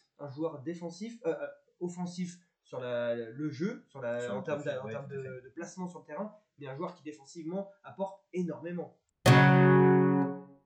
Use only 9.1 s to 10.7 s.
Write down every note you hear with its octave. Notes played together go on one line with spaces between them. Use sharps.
C#3 F#3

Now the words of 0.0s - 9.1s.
Un joueur défensif, euh, offensif sur le jeu, sur la, en termes, de, placement sur le terrain, mais un joueur qui défensivement apporte énormément.